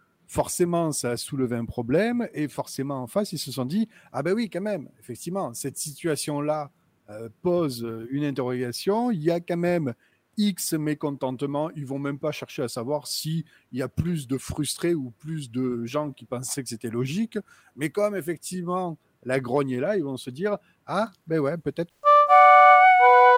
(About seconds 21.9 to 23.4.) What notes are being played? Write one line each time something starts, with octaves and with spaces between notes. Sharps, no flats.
D5
D5 F#5
B4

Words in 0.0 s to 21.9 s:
forcément, ça a soulevé un problème et forcément, en face, ils se sont dit ah ben oui, quand même, effectivement, cette situation-là euh, pose une interrogation. Il y a quand même X mécontentement. Ils vont même pas chercher à savoir s'il y a plus de frustrés ou plus de gens qui pensaient que c'était logique. Mais comme effectivement la grogne est là, ils vont se dire ah, ben ouais, peut-être